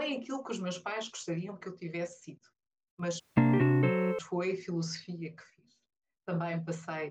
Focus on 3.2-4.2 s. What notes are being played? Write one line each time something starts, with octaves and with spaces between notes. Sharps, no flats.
C3 A#3 D4
G4
C3 D4 F#4
F#3 A4 C5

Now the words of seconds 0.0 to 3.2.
bem aquilo que os meus pais gostariam que eu tivesse sido, mas